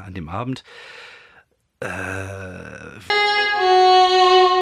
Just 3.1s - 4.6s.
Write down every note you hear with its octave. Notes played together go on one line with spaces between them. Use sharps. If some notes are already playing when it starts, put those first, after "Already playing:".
Already playing: G#4
F#4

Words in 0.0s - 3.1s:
an dem Abend äh,